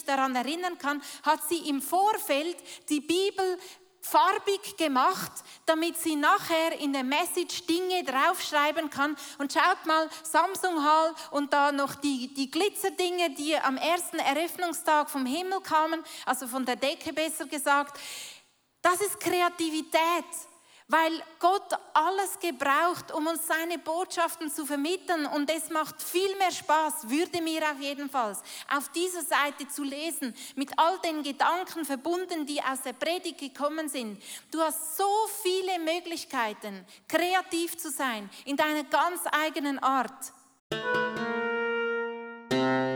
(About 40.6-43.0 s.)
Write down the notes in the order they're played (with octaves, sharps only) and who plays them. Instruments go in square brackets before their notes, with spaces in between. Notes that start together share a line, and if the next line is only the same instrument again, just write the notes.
[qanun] A3
[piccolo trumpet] B4
[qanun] A3
[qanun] A#3 [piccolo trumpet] A#4
[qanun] C3 C4